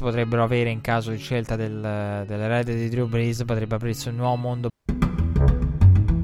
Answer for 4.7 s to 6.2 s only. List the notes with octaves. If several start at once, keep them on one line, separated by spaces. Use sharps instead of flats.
B3
E3
E2
C#2
B3
D#3
F#2
G#2
E3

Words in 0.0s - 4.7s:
potrebbero avere in caso di scelta del, dell'erede di Drew Brees, potrebbe aprirsi un nuovo mondo